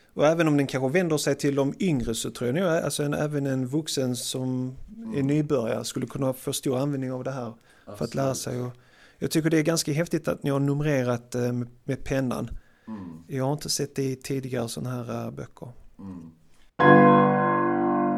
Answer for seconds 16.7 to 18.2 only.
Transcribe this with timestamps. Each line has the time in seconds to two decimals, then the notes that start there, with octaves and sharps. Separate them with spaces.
16.79 G1 F4 B4 C6 G#6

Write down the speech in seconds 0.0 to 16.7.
Och även om den kanske vänder sig till de yngre så tror jag alltså en, även en vuxen som mm. är nybörjare skulle kunna få stor användning av det här. Absolut. För att lära sig. Och jag tycker det är ganska häftigt att ni har numrerat eh, med, med pennan. Mm. Jag har inte sett det i tidigare sådana här äh, böcker. Mm.